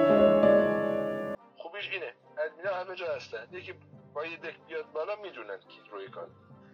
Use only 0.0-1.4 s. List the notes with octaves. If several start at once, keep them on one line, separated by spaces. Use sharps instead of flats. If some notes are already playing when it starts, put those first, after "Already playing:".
Already playing: E3 D4 C#5 E5
G#3
C#5
E3
G#3 D5